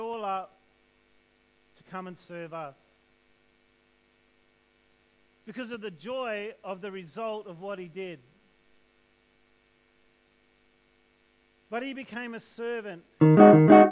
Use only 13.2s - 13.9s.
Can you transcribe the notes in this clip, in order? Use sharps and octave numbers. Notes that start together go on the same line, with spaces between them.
D#3
G#3 D#4 F#4
D#3
G#3 D#4 F#4